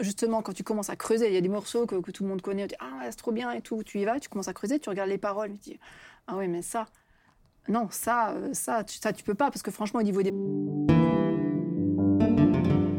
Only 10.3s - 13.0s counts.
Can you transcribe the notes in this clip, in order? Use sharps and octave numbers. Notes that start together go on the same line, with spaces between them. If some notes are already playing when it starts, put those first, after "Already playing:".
Already playing: G3
D3
D3
E3 A#3
G3
D3
F3
G2
G2
A3 A#3
D3
F3
C3
G2 C3
D3